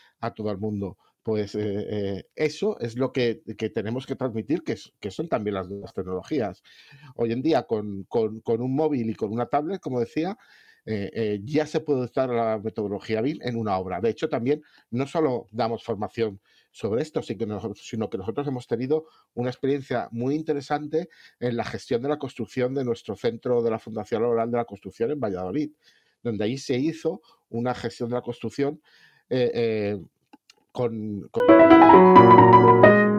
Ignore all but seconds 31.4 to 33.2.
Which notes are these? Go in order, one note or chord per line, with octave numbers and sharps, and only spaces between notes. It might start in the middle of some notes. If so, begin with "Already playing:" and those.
Already playing: B4
E4 C#5
E5
E4 F#5
G#5
A#5
F#3 B5
A#2 B5
B5
A#2 A#5
B5
A#3
B5
G#3 D#5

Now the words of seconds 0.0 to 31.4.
a todo el mundo pues eh, eh, eso es lo que, tenemos que transmitir, que, que, son también las nuevas tecnologías. Hoy en día, con, un móvil y con una tablet, como decía, eh, ya se puede usar la metodología BIM en una obra. De hecho, también no solo damos formación sobre esto, sino que nosotros hemos tenido una experiencia muy interesante en la gestión de la construcción de nuestro centro de la Fundación Laboral de la Construcción en Valladolid, donde ahí se hizo una gestión de la construcción con,